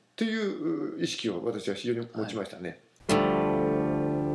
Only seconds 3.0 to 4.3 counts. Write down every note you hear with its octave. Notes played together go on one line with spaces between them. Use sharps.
D2 D3 F3 G3 A3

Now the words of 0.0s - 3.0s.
とい。う意識を私は非常に持ちましたね。